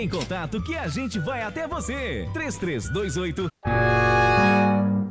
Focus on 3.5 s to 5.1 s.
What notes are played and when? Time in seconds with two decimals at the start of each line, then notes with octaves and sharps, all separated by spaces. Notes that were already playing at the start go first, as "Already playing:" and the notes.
3.66 F#1 A#2 F#4 G#4 D5 G#5
4.36 G#2 G3 A#3